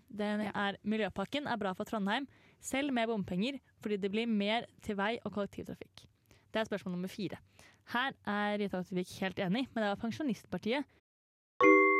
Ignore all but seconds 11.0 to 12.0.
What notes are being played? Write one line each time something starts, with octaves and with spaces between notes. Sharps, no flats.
D#4 G4 B4 C#6 C7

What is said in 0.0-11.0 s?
Den Ja. er Miljøpakken er bra for Trondheim, selv med bompenger, fordi det blir mer til vei og kollektivtrafikk. Det er spørsmål nummer fire. Her er Rita Ottervik helt enig, men det er Pensjonistpartiet